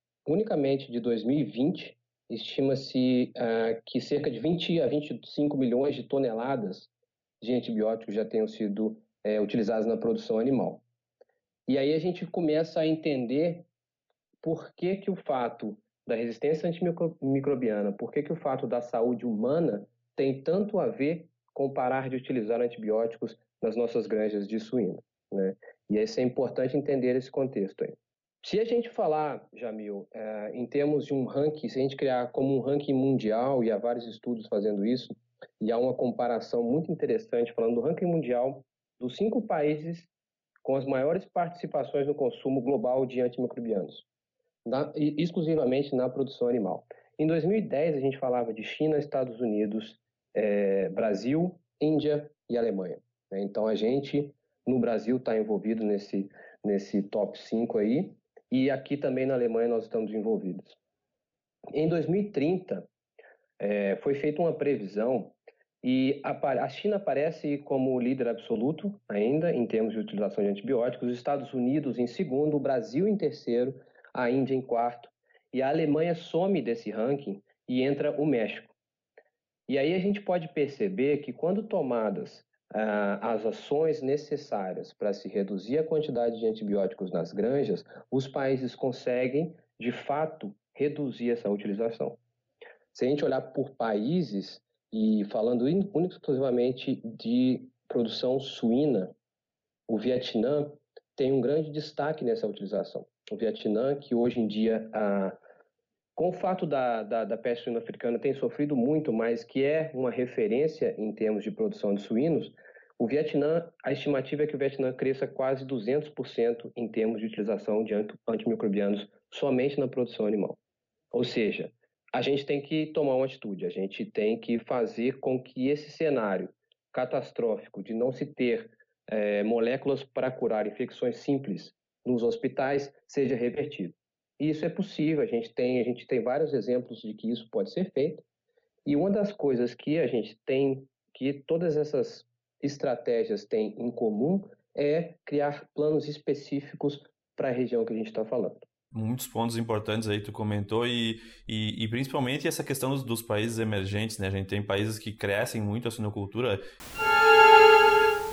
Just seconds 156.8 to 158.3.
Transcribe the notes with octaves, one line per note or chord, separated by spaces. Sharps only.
G#4 A4 G#5 F6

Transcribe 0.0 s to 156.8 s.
unicamente de 2020, estima-se uh, que cerca de 20 a 25 milhões de toneladas de antibióticos já tenham sido é, utilizados na produção animal. E aí a gente começa a entender por que, que o fato da resistência antimicrobiana, por que, que o fato da saúde humana tem tanto a ver com parar de utilizar antibióticos nas nossas granjas de suíno. Né? E isso é importante entender esse contexto aí. Se a gente falar, Jamil, é, em termos de um ranking, se a gente criar como um ranking mundial, e há vários estudos fazendo isso, e há uma comparação muito interessante falando do ranking mundial dos cinco países com as maiores participações no consumo global de antimicrobianos na, exclusivamente na produção animal. Em 2010, a gente falava de China, Estados Unidos, é, Brasil, Índia e Alemanha. Né? Então, a gente, no Brasil, está envolvido nesse, nesse top 5 aí, e aqui também na Alemanha nós estamos envolvidos. Em 2030, é, foi feita uma previsão e a, a, China aparece como líder absoluto ainda em termos de utilização de antibióticos, os Estados Unidos em segundo, o Brasil em terceiro a Índia em quarto, e a Alemanha some desse ranking e entra o México. E aí a gente pode perceber que quando tomadas ah, as ações necessárias para se reduzir a quantidade de antibióticos nas granjas, os países conseguem, de fato, reduzir essa utilização. Se a gente olhar por países, e falando único exclusivamente de produção suína, o Vietnã tem um grande destaque nessa utilização o Vietnã, que hoje em dia, a, com o fato da, da, da peste suína africana tem sofrido muito, mas que é uma referência em termos de produção de suínos, o Vietnã, a estimativa é que o Vietnã cresça quase 200% em termos de utilização de antimicrobianos somente na produção animal. Ou seja, a gente tem que tomar uma atitude, a gente tem que fazer com que esse cenário catastrófico de não se ter é, moléculas para curar infecções simples nos hospitais seja revertido. E isso é possível, a gente tem, a gente tem vários exemplos de que isso pode ser feito. E uma das coisas que a gente tem, que todas essas estratégias têm em comum, é criar planos específicos para a região que a gente está falando. Muitos pontos importantes aí tu comentou e, e, e principalmente essa questão dos, dos, países emergentes, né? A gente tem países que crescem muito a sinocultura,